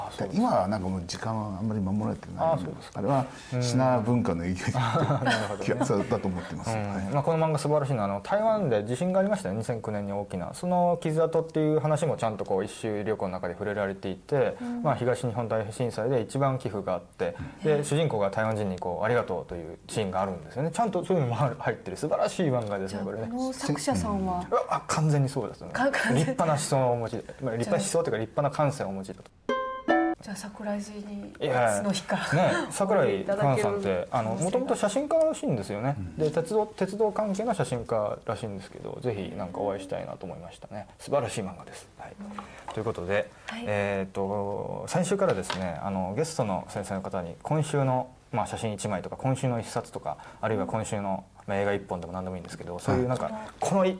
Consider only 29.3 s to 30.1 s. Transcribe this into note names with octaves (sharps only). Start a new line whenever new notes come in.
C5
E4 D5 F5 F#5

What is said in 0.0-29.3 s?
うに今はなんかもう時間はあんまり守られてないあれは品文化の影響だと思ってます、はい。まあ、この漫画素晴らしいのはあの台湾で地震がありましたよ2009年に大きな。その傷跡っていう話もちゃんとこう一周旅行の中で触れられていて、まあ、東日本大震災で一番寄付があってで主人公が台湾人にこう「ありがとう」というシーンがあるんですよね。ちゃんとそういうのも入ってる素晴らしい漫画ですねこれね。作者さんは？うわあ完全にそうです。ねか完全立派な思想をお持ち。で、まあ、立派な思想というか立派な感性をお持ちだと。